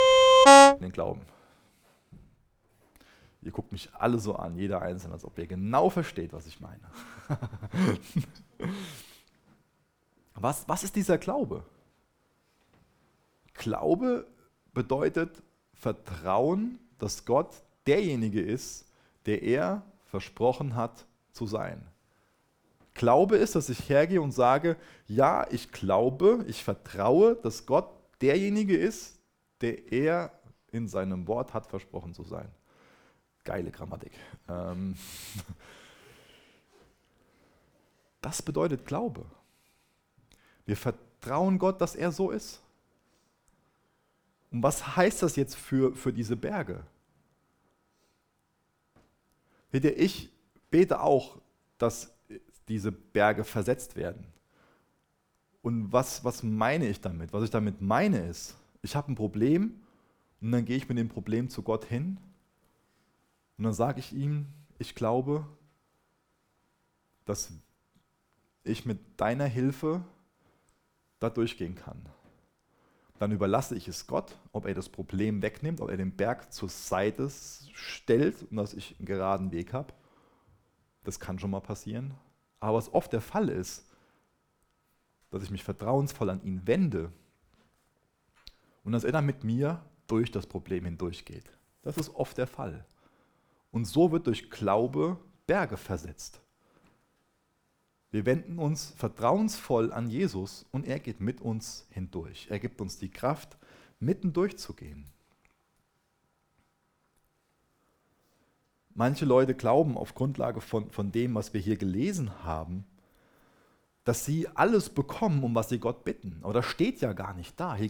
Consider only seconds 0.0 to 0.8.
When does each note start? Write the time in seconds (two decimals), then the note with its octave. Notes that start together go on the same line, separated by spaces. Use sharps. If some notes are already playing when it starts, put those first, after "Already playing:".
Already playing: C5
0.45 C#4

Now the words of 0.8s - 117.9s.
den Glauben. Ihr guckt mich alle so an, jeder Einzelne, als ob ihr genau versteht, was ich meine. was, was ist dieser Glaube? Glaube bedeutet Vertrauen, dass Gott derjenige ist, der er versprochen hat zu sein. Glaube ist, dass ich hergehe und sage, ja, ich glaube, ich vertraue, dass Gott derjenige ist, der er in seinem Wort hat versprochen zu sein. Geile Grammatik. Ähm das bedeutet Glaube. Wir vertrauen Gott, dass er so ist. Und was heißt das jetzt für, für diese Berge? Seht ihr, ich bete auch, dass diese Berge versetzt werden. Und was, was meine ich damit? Was ich damit meine ist, ich habe ein Problem und dann gehe ich mit dem Problem zu Gott hin und dann sage ich ihm, ich glaube, dass ich mit deiner Hilfe da durchgehen kann. Dann überlasse ich es Gott, ob er das Problem wegnimmt, ob er den Berg zur Seite stellt und dass ich einen geraden Weg habe. Das kann schon mal passieren. Aber was oft der Fall ist, dass ich mich vertrauensvoll an ihn wende und dass er dann mit mir durch das Problem hindurchgeht. Das ist oft der Fall. Und so wird durch Glaube Berge versetzt. Wir wenden uns vertrauensvoll an Jesus und er geht mit uns hindurch. Er gibt uns die Kraft, mitten durchzugehen. Manche Leute glauben auf Grundlage von, von dem, was wir hier gelesen haben, dass sie alles bekommen, um was sie Gott bitten. Aber das steht ja gar nicht da. Hier